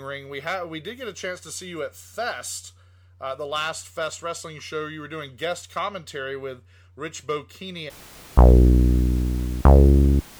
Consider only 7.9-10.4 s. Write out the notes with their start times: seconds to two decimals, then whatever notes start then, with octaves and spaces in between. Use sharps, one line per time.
8.37 B1
9.65 C#2